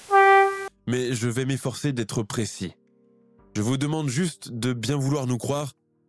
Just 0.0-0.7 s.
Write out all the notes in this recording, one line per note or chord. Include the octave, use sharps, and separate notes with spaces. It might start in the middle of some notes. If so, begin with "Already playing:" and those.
G4